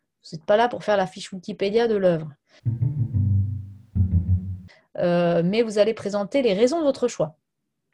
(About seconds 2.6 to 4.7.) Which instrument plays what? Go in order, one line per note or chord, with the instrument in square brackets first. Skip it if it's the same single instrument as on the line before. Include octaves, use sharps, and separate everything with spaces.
[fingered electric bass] A2 C3
B2 D3
A2 C3
G2 B2
F#2 A2
E2 G2
F#2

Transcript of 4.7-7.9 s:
euh, mais vous allez présenter les raisons de votre choix.